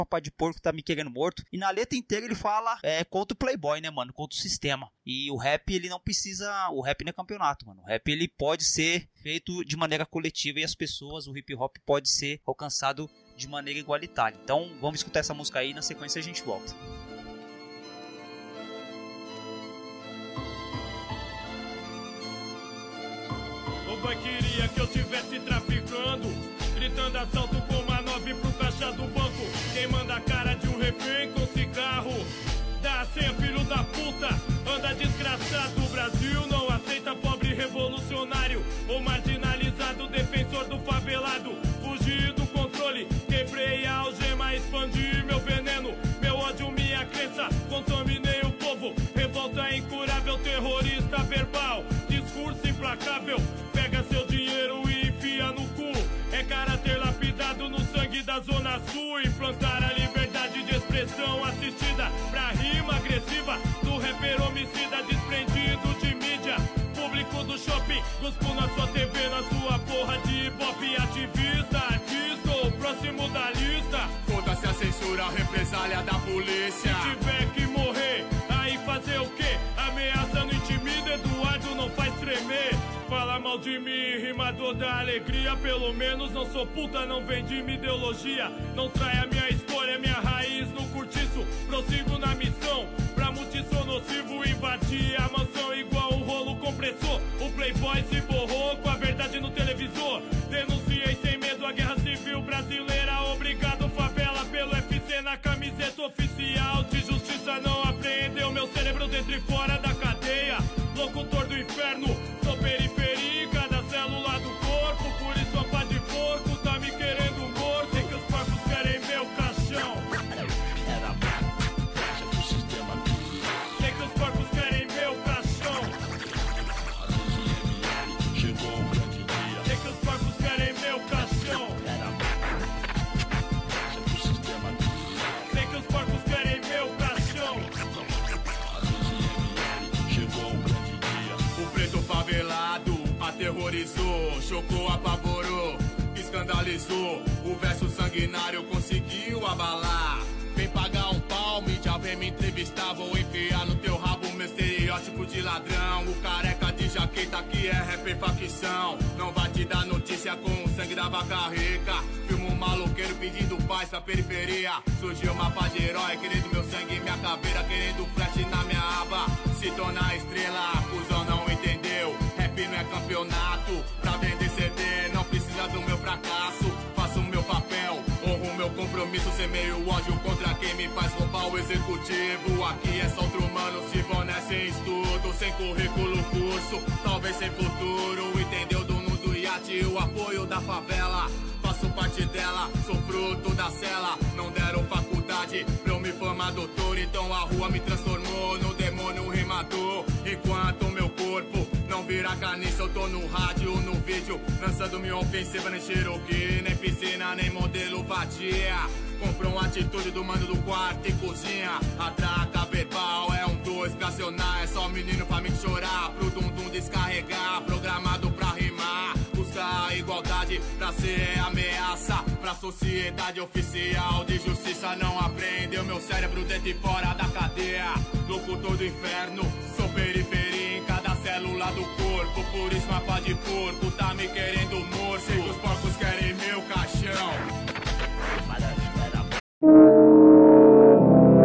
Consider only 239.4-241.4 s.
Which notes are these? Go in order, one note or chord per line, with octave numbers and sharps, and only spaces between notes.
C#3 F#3 A3 D#4
D#4
F2 C3 E3 G3